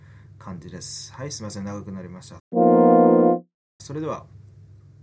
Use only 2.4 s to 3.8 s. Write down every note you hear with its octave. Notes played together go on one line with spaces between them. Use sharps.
F3 A#3 B3 D#4 F4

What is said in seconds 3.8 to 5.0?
それでは、